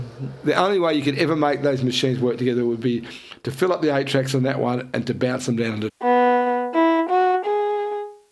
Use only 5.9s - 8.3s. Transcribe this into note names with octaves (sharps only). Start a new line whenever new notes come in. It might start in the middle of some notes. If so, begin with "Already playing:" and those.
B3
E4
F#4
G#4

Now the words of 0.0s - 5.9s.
The only way you could ever make those machines work together would be to fill up the eight tracks on that one and to bounce them down into